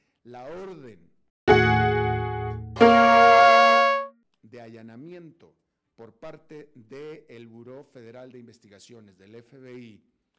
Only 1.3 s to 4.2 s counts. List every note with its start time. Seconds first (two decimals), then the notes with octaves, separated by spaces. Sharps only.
1.48 D#2 A2 F#4 G#4 F#5
2.81 A#3 A#4 C#5 F5